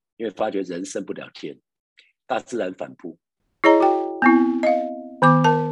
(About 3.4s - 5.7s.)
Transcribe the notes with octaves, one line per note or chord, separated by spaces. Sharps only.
E4 G#4 C#5 D#5 A#5
F#4 G5
B3 C4 E4
D#5 F5
D#3 B3 D6
A#4 A5